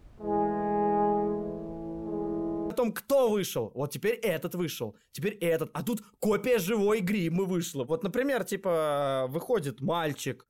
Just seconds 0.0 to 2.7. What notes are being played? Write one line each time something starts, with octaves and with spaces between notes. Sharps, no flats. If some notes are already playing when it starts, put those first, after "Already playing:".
A2 E3 G#3
G#3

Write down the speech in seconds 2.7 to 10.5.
том, кто вышел. Вот теперь этот вышел, теперь этот. А тут копия живой Гримы вышла. Вот, например, типа, выходит мальчик.